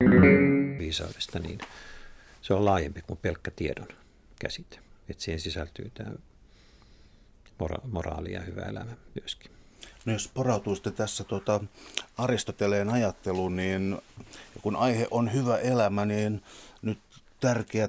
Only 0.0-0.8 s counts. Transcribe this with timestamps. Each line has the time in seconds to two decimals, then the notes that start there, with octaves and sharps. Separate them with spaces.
0.01 B2
0.06 G2
0.12 B2
0.17 F#2
0.23 C#3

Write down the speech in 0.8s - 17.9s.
viisaudesta, niin se on laajempi kuin pelkkä tiedon käsite. Että siihen sisältyy tämä mora- moraali ja hyvä elämä myöskin. No jos porautuu sitten tässä tuota Aristoteleen ajatteluun, niin kun aihe on hyvä elämä, niin nyt tärkeä,